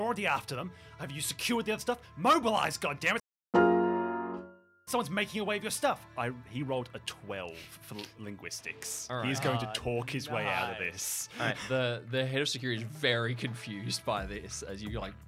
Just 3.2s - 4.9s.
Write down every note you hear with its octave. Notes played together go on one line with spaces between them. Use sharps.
F#2 A#3 F4 G#4 A#5 F6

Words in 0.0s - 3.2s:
already after them. Have you secured the other stuff? Mobilize, goddammit!